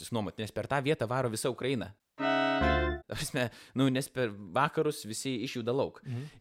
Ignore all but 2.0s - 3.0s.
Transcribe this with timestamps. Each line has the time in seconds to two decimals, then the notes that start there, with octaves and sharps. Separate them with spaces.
2.19 C#3 D#4 E5 F#5
2.61 D2 F4 C5 A6